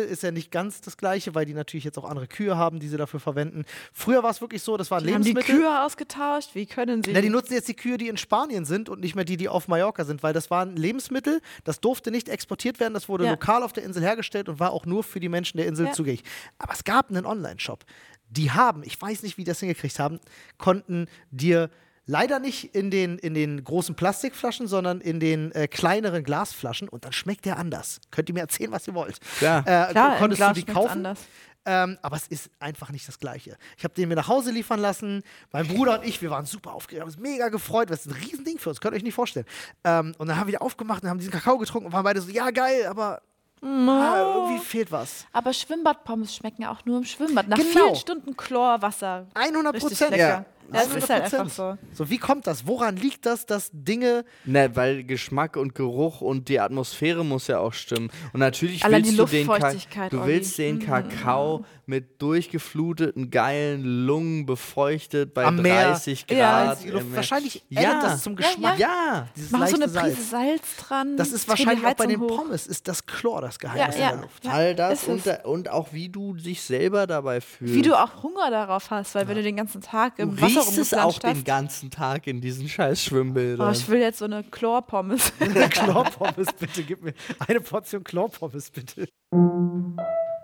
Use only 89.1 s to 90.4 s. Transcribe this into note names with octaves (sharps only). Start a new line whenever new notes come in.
F3
E5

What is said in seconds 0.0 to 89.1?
ist ja nicht ganz das Gleiche, weil die natürlich jetzt auch andere Kühe haben, die sie dafür verwenden. Früher war es wirklich so, das waren Die haben die Lebensmittel. Kühe ausgetauscht? Wie können sie? Na, die nutzen jetzt die Kühe, die in Spanien sind und nicht mehr die, die auf Mallorca sind, weil das waren Lebensmittel, das durfte nicht exportiert werden, das wurde Ja. lokal auf der Insel hergestellt und war auch nur für die Menschen der Insel Ja. zugänglich. Aber es gab einen Online-Shop. Die haben, ich weiß nicht, wie die das hingekriegt haben, konnten dir leider nicht in den, in den großen Plastikflaschen, sondern in den äh, kleineren Glasflaschen und dann schmeckt der anders. Könnt ihr mir erzählen, was ihr wollt. Klar. Äh, Klar, im konntest Glas du die schmeckt's kaufen? anders. Ähm, aber es ist einfach nicht das Gleiche. Ich habe den mir nach Hause liefern lassen. Mein Bruder und ich, wir waren super aufgeregt, haben uns mega gefreut. Das ist ein Riesending für uns, könnt ihr euch nicht vorstellen. Ähm, und dann haben wir die aufgemacht und haben diesen Kakao getrunken und waren beide so, ja, geil, aber Ah, irgendwie fehlt was. Aber Schwimmbadpommes schmecken ja auch nur im Schwimmbad. Nach Genau. vielen Stunden Chlorwasser. 100 Richtig Prozent. lecker. Ja, es ist halt 100%. einfach so. So, wie kommt das? Woran liegt das, dass Dinge. Ne, weil Geschmack und Geruch und die Atmosphäre muss ja auch stimmen. Und natürlich Allein willst die du den, Ka du Olli. willst den Kakao mit durchgefluteten, geilen Lungen befeuchtet bei Am Meer. 30 Ja. Grad. Im Meer. wahrscheinlich ja. ändert das zum Ja, Geschmack. Ja. Dieses Mach so eine Prise Salz. Salz dran. Das ist wahrscheinlich auch bei den hoch. Pommes, ist das Chlor das Geheimnis Ja, in ja. der Luft. Ja, All das und, und auch wie du dich selber dabei fühlst. Wie du auch Hunger darauf hast, weil wenn du den ganzen Tag im Wasser riechst es auch den ganzen Tag in diesen scheiß Schwimmbildern. Oh, ich will jetzt so eine Chlorpommes. Chlorpommes, bitte, gib mir eine Portion Chlorpommes, bitte.